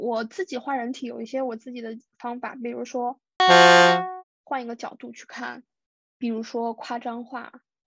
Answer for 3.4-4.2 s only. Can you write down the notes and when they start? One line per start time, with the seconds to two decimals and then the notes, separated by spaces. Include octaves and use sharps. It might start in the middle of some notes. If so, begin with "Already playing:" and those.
Already playing: F#4
3.49 F3